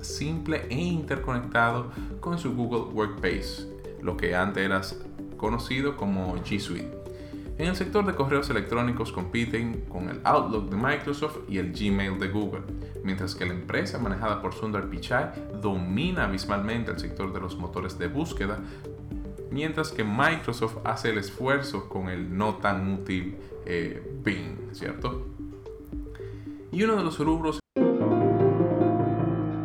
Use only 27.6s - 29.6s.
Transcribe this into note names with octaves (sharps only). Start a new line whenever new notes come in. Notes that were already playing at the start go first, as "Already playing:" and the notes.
C4
F3 A#3
A2 D#4
F4
A1 G4
A1 G4
F3 F4
D#4
A2 F4
A1
A1
D#3